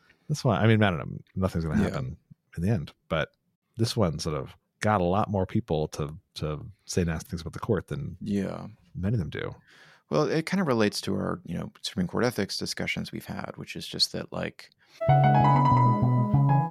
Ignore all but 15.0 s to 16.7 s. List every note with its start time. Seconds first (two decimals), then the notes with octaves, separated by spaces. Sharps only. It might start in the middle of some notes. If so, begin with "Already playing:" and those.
Already playing: E5
15.08 C#3 F#5
15.24 G#3 F#5
15.34 G#5
15.40 C#3 B5
15.55 B3 B5
15.65 B5
15.71 B2
15.77 B5
15.86 G#3
16.02 B2
16.18 G#3
16.33 C#3
16.49 E3 G#5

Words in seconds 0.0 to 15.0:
this one. I mean, I don't know. Nothing's going to Yeah. happen in the end, but this one sort of got a lot more people to to say nasty things about the court than Yeah. many of them do. Well, it kind of relates to our, you know, Supreme Court ethics discussions we've had, which is just that like